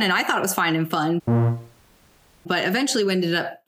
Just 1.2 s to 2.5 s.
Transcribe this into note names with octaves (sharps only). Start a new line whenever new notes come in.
A#2